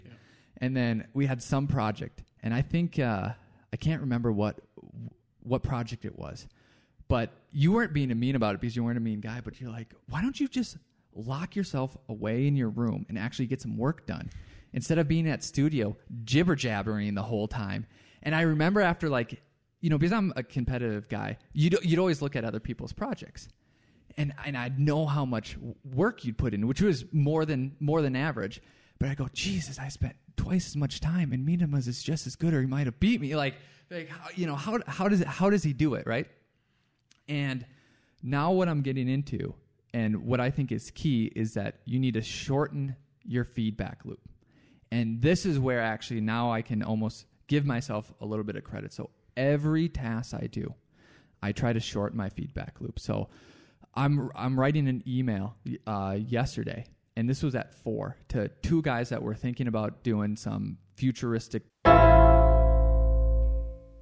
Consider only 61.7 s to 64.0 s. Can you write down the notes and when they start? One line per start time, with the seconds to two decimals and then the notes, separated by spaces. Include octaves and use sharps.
61.85 A1 C#4 E4 F4 C5